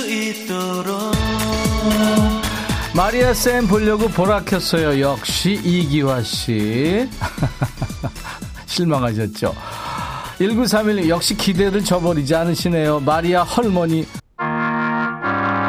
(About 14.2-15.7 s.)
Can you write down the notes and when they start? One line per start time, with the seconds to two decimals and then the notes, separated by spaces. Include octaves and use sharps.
14.39 D#3 A#3 F4
15.21 G#2 G3 C#4 F4